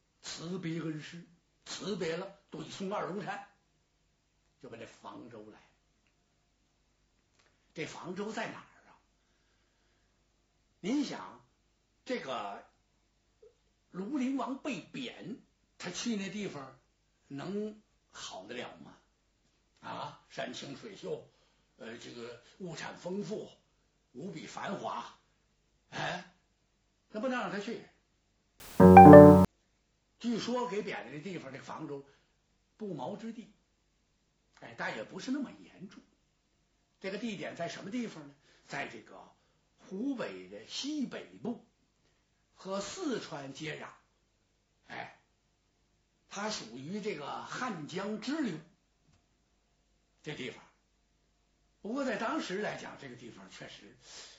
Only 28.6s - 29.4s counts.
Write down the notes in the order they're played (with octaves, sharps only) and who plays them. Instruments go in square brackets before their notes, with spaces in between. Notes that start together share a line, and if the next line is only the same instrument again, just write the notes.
[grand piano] F#2
[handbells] G5
[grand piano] D3
[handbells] D5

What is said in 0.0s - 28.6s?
辞别恩师，辞别了对送二龙山，就奔这房州来。这房州在哪儿啊？您想这个？庐陵王被贬，他去那地方能好得了吗？啊，山清水秀，呃，这个物产丰富，无比繁华，哎，那不能让他去。